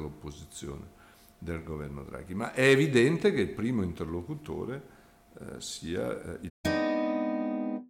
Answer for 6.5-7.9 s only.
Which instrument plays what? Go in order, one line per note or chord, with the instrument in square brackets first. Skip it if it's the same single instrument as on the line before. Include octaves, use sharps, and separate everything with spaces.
[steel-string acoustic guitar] G#3 B3 C4 D4 D#4